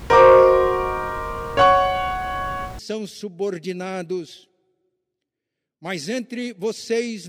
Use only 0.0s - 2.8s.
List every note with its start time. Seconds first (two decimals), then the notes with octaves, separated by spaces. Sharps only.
0.10 F#4 A#4 C5 D#5 D6
1.57 C#5 F#5 C#6